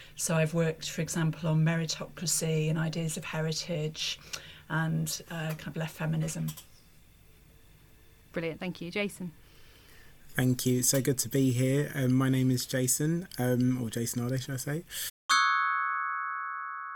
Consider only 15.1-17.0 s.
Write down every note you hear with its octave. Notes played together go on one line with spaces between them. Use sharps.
C#6 D#6 E6 F#6 G#6 C#7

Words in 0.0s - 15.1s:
So I've worked, for example, on meritocracy and ideas of heritage and uh, kind of left feminism. Brilliant. Thank you. Jason. Thank you. It's So good to be here. Um, my name is Jason, um, or Jason Arday, should I say.